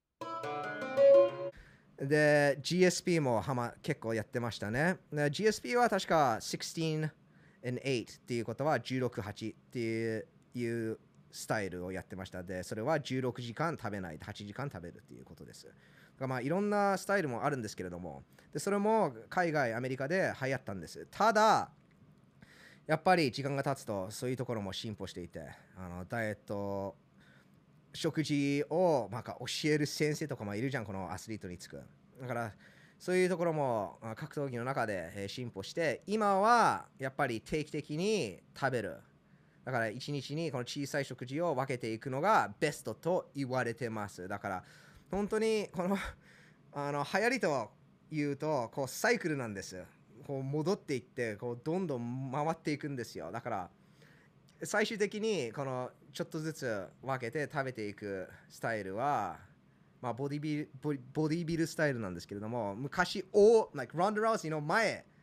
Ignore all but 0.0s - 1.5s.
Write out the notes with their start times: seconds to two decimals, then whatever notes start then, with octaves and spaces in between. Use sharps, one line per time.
0.21 E4
0.43 D3
0.63 G#3
0.81 C4
0.97 C#4
1.14 F4
1.28 C#3